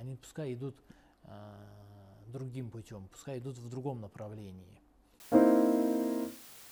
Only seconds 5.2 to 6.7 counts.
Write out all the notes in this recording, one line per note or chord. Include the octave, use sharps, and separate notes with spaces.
A#3 C4 D#4 E4 C5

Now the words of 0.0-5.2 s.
Они пускай идут э, другим путем, пускай идут в другом направлении.